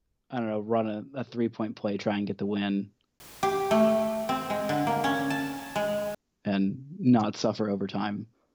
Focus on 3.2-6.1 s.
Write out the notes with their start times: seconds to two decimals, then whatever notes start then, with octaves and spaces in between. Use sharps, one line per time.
3.43 G4
3.71 A3
4.29 C4
4.50 G#3
4.69 D3
4.87 A#3
5.04 C#4
5.30 A5
5.76 G#3